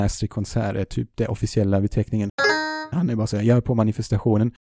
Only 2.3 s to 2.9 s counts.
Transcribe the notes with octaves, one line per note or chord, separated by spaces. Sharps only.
C#4
G#4
D#4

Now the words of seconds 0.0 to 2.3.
konsert, är typ det officiella beteckningen.